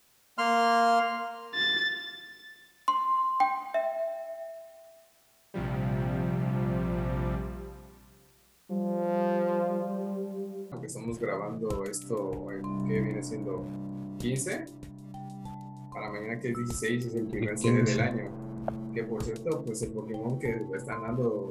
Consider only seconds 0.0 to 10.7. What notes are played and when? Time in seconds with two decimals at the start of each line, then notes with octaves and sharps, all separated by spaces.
0.38 A#3 C6 F6
1.55 A6
2.88 C6
3.40 G5
3.74 E5
5.54 A#1 C3 F3 G3
8.70 F3 G3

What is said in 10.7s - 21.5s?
porque estamos grabando esto, en, que viene siendo 15, para mañana que es 16 es el primer CD 15. del año. Que por cierto, pues el Pokémon que están dando